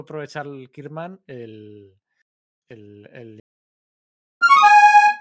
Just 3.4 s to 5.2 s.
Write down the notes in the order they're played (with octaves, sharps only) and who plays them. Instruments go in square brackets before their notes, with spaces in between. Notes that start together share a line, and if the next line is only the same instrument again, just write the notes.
[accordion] F6
C#6
D#6
G#5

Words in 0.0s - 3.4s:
aprovechar el Kirman el, el, el,